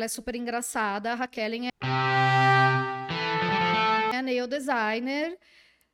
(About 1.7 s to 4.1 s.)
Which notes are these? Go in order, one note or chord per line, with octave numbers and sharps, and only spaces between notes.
C3 G4
E3 A4
F3
G3
F3
A3